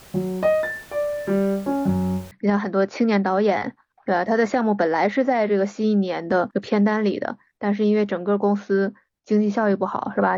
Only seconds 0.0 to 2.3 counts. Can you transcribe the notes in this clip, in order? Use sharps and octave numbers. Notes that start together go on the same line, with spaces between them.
F#3
D#5
A6
D5
G3
C#4
F#2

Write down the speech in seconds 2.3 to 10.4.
你像很多青年导演，对吧？他的项目本来是在这个新一年的片单里的，但是因为整个公司经济效益不好，是吧？